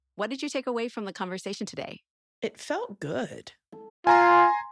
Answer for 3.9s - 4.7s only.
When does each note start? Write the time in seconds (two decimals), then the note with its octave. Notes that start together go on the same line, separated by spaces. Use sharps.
4.07 F4 G#5 A#5 C6